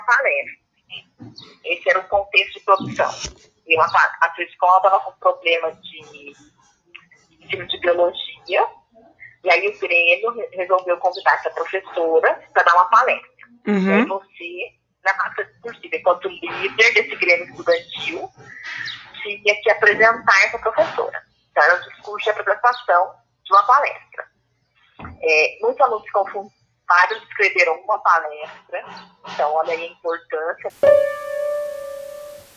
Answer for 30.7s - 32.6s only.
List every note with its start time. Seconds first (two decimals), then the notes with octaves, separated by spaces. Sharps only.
30.83 C#5 D5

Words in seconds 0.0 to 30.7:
palestra. Esse era o contexto de produção. E uma, a sua escola estava com problema de ensino de biologia, e aí o Grêmio re- resolveu convidar essa professora para dar uma palestra. E aí Uhum. você, na massa discursiva, enquanto líder desse Grêmio estudantil, tinha que apresentar essa professora. Então, era um discurso de apresentação de uma palestra. É, muitos alunos vários escreveram uma palestra, então olha aí a importância